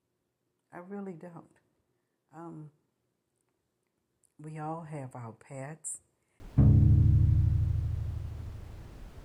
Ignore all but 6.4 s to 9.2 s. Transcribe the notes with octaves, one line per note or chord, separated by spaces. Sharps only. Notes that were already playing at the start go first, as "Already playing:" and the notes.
D#1 A#1 G#2 C#3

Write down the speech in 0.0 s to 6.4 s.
I really don't. Um, we all have our pets